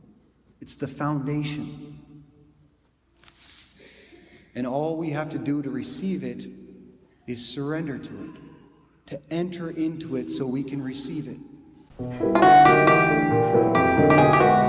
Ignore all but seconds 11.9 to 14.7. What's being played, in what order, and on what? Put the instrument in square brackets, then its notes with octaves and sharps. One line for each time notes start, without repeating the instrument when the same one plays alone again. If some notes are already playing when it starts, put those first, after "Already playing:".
[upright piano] B2
G3 B3 E4
[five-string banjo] F4
[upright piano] D3 [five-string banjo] F#4
[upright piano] F#3 A#3 D#4 [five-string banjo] G4
[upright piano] E3 [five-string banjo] G4
[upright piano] A3 D4
A#2
F#3 B3 E4
[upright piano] F2 [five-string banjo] G4
[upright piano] D3 F#3 A#3 D#4
[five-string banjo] G4
[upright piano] B2 [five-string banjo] G#4
[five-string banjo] G4
[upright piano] G#3 B3 [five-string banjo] F#4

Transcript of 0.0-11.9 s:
It's the foundation. And all we have to do to receive it is surrender to it, to enter into it so we can receive it.